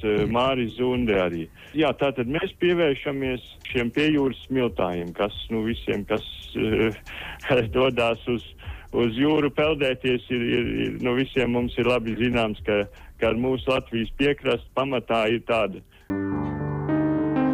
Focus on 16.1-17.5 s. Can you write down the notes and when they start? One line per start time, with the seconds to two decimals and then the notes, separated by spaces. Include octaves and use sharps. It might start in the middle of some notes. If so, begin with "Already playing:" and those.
Already playing: G2 D4
16.32 D2
16.60 D3
16.89 D2 D#4
17.18 D3
17.36 C4